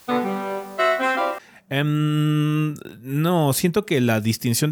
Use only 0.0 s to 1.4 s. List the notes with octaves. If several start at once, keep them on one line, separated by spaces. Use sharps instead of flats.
B2 D3 B3
G3
F#4 C5 E5
C4
E4 G4 C5 D5 F5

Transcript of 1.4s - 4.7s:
Em, no, siento que la distinción